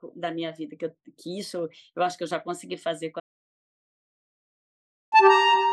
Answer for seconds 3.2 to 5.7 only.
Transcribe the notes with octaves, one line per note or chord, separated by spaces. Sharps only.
A5
G4
A#5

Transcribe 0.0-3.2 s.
da minha vida que, eu, que isso eu acho que eu já consegui fazer com